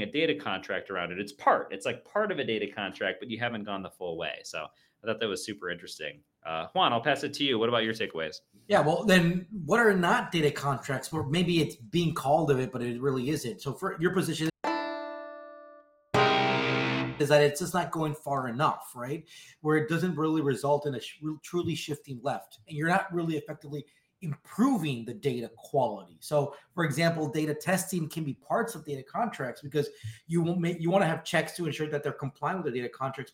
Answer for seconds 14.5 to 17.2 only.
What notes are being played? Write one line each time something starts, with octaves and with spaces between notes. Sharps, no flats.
D4 E4
C2 G3 G#3 A#4 G5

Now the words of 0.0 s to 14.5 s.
a data contract around it. It's part. It's like part of a data contract but you haven't gone the full way. So i thought that was super interesting uh, Juan, I'll pass it to you. What about your takeaways? Yeah, well, then what are not data contracts? Or maybe it's being called of it, but it really isn't. So, for your position